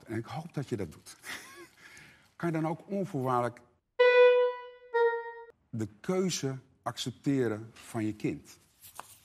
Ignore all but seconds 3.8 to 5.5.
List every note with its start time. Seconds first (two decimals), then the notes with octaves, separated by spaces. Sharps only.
4.00 B4
4.94 A#4